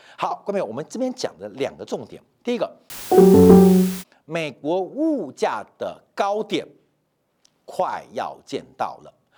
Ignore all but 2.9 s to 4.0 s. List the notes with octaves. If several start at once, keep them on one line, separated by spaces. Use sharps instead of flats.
F#4
F#3 G4
F#2 F#4 A4
F#3 G4